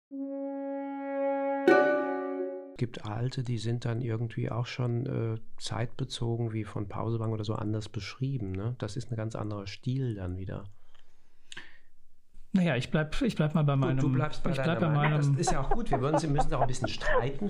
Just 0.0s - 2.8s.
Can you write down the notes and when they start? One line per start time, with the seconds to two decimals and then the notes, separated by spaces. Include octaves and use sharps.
0.12 C#4
1.68 F#4 D5